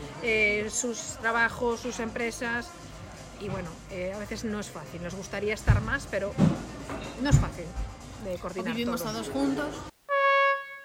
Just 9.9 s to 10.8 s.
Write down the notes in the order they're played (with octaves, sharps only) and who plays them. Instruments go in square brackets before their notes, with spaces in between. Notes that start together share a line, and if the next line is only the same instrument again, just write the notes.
[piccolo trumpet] C#5